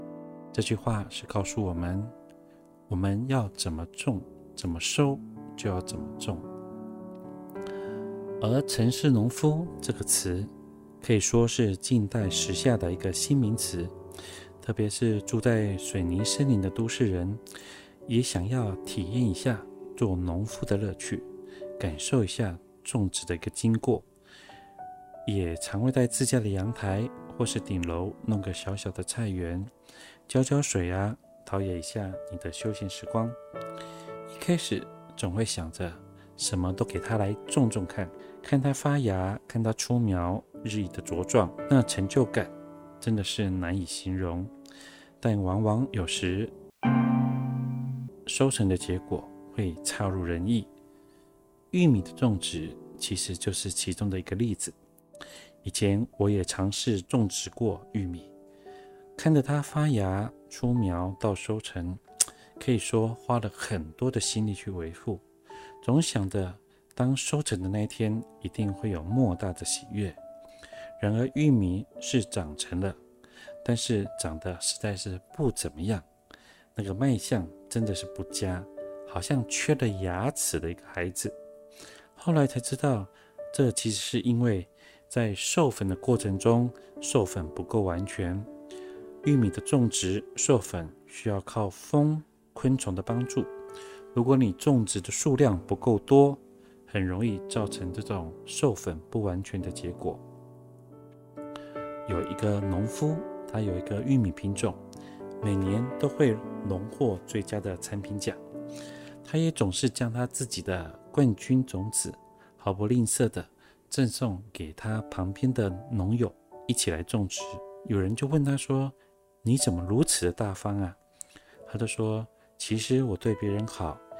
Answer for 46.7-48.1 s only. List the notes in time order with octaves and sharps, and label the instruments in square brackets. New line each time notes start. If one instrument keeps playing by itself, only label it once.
[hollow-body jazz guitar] C3 A#3 G5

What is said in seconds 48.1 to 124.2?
收成的结果会差入人意。玉米的种植其实就是其中的一个例子。以前我也尝试种植过玉米，看着它发芽、出苗到收成，可以说花了很多的心力去维护。总想着当收成的那一天，一定会有莫大的喜悦。然而玉米是长成了，但是长得实在是不怎么样，那个卖相真的是不佳，好像缺了牙齿的一个孩子。后来才知道，这其实是因为。在授粉的过程中，授粉不够完全。玉米的种植授粉需要靠风、昆虫的帮助。如果你种植的数量不够多，很容易造成这种授粉不完全的结果。有一个农夫，他有一个玉米品种，每年都会荣获最佳的产品奖。他也总是将他自己的冠军种子毫不吝啬的。赠送给他旁边的农友一起来种植。有人就问他说：“你怎么如此的大方啊？”他就说：“其实我对别人好，